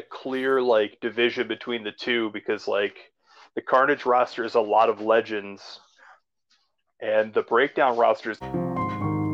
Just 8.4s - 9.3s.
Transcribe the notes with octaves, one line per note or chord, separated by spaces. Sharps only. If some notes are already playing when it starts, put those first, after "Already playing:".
Already playing: C2 A#5
C3 F3
G#1 C6
G#2 D#3 C#6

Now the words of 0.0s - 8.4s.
clear like division between the two because like the Carnage roster is a lot of legends, and the Breakdown roster's